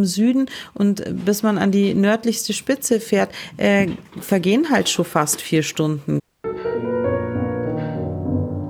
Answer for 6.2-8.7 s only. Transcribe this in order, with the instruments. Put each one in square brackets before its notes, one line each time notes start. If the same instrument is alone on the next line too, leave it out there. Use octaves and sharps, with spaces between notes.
[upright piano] F#3 A4
A#4
A#2
B4
A#1 C#5
A#1
D#3
F#2
G1